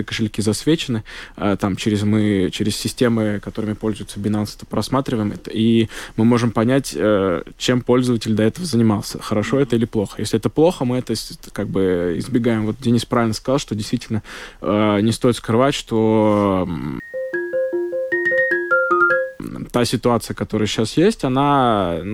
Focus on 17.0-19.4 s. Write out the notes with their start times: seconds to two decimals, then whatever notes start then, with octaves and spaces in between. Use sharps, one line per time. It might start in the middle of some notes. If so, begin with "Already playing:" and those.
Already playing: A#6
17.14 C5
17.33 F4 G#6
17.53 C5
17.73 F4
17.92 C5
18.12 F4 A#6
18.25 A#6
18.31 C5
18.38 A#6
18.51 F4 G#6
18.71 C5 F6
18.91 F4 D#6
19.01 F6
19.10 C5 G#6